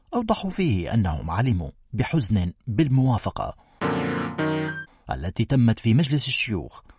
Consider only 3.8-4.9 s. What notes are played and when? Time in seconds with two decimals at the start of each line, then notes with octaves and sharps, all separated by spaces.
3.81 F#2 A#2 D3 F3 A#3 C4
4.38 F#2 D#3 D#4
4.68 G6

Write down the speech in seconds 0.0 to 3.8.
أوضحوا فيه أنهم علموا بحزن بالموافقة